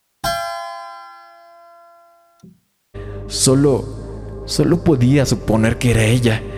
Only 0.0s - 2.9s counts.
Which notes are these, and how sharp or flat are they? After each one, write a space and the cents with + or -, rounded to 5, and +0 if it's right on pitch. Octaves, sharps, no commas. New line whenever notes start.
F4 -40 G5 +20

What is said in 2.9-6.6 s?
Solo, solo podía suponer que era ella,